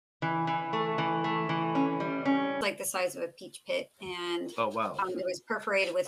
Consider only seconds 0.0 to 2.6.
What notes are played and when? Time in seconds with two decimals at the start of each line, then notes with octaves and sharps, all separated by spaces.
0.22 E3
0.47 E3
0.73 A3
0.98 E3
1.24 A3
1.49 E3
1.75 C#4
2.00 G3
2.25 C#4